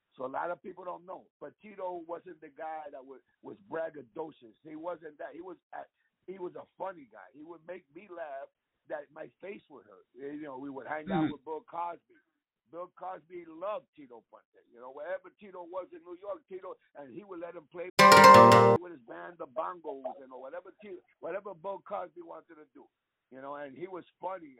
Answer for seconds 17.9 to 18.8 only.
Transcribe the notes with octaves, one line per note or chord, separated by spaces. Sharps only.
G3 C5
G3 A#4
C5
A#2
A#2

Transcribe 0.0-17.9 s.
so a lot of people don't know, but Tito wasn't the guy that was was braggadocious. He wasn't that. He was he was a funny guy. He would make me laugh that my face would hurt. You know, we would hang out with Bill Cosby. Bill Cosby loved Tito Puente. You know, wherever Tito was in New York, Tito, and he would let him play